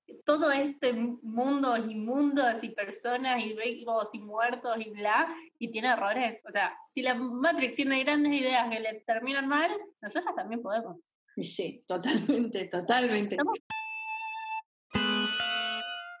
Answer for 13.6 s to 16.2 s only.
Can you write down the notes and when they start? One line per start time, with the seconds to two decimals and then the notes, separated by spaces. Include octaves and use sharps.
13.71 A5
14.95 G#3 B3 A4 E5 D#6 F#6
15.40 F5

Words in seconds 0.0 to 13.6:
todo este mundo y mundos y personas y vivos y muertos y bla, y tiene errores. O sea, si la Matrix tiene grandes ideas que le terminan mal, nosotros también podemos. Sí, totalmente, totalmente.